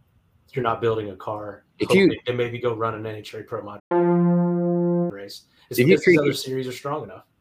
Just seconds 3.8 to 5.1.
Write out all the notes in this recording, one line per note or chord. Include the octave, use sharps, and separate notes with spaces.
F3